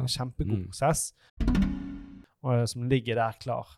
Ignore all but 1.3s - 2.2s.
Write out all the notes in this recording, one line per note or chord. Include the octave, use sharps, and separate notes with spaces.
A3
B3
G3
C#4